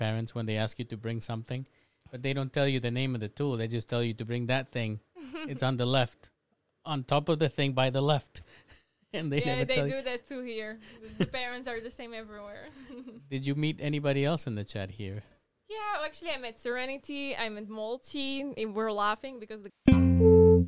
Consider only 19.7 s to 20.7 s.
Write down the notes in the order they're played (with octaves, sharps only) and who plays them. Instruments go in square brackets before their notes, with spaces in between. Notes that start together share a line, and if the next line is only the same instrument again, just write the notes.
[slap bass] F2 C4
[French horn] A4